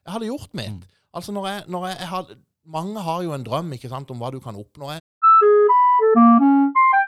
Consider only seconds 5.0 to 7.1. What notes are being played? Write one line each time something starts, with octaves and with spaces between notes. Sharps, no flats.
E6
G#4
B5
A4
A#3
C#4
C6
G5